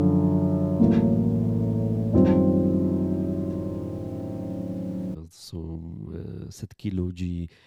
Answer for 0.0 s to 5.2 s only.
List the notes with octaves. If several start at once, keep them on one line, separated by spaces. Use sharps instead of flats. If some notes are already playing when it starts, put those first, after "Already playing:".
Already playing: F#2 D3 F3
A1 A2 F#3 A#3
F#2 D#3 G3 C4 F4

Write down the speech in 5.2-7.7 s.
są e, setki ludzi,